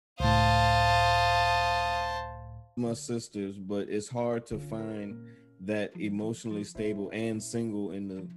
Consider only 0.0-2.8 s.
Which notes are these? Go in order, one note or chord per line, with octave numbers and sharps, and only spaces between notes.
C#2 A2 C5 F5 A5 D#6